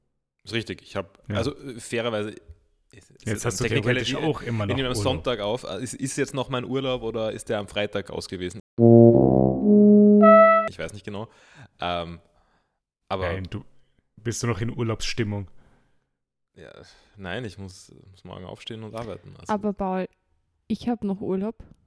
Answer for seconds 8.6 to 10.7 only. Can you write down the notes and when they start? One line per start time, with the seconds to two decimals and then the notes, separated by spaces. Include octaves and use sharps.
8.79 A#2
9.13 C2
9.63 G#3
10.22 E5